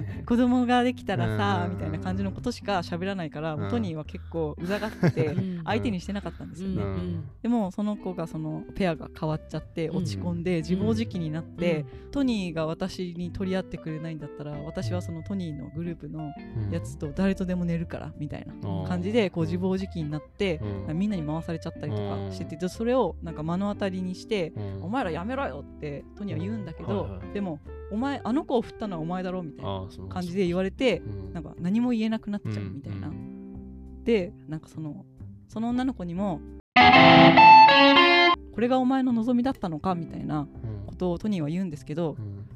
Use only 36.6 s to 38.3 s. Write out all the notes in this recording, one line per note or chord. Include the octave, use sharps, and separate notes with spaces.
B3 G#4
E3 C4
A5
C#4 C#5
F4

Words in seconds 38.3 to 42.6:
これがお前の望みだったのかみたいなうん。ことをトニーは言うんですけどうん。